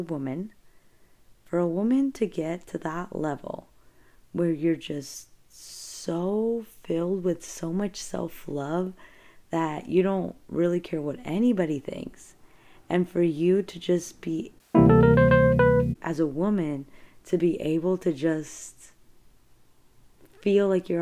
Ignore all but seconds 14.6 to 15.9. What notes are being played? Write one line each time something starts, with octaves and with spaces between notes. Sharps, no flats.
D2 C3 E3 G3 A#3 E4
A4
A#4
C5
C5
B4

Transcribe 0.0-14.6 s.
woman, for a woman to get to that level where you're just so filled with so much self love that you don't really care what anybody thinks. And for you to just be,